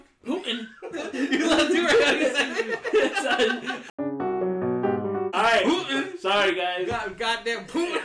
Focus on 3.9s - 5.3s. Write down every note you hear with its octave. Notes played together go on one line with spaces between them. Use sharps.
C#3 D4
C2 F#4
F#3
B2
G#2 G4
G3
F#4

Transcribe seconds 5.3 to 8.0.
all right Putin. sorry guys God, goddamn Putin.